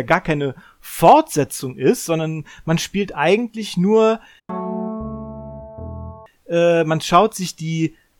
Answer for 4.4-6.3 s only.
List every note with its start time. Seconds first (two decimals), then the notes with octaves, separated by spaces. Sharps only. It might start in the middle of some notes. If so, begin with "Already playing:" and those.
4.49 F#3 A3
5.00 C#2
5.78 E1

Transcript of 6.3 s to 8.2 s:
äh, man schaut sich die